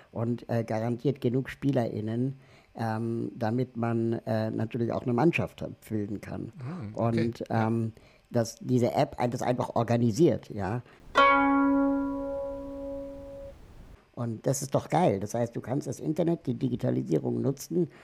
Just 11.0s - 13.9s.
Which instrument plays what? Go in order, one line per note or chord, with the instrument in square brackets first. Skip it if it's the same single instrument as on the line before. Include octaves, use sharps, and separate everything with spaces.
[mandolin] C#4 B4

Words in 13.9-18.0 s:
Und das ist doch geil. Das heißt, du kannst das Internet, die Digitalisierung nutzen,